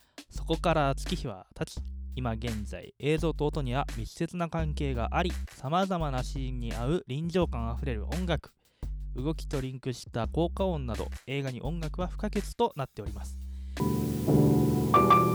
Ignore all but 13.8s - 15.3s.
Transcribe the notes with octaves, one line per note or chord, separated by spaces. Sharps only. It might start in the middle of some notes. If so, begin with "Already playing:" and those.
Already playing: E1 D2 D3 G3 B5
E1 D2 D3 G3
E1 E2 B2 G3 D6
D6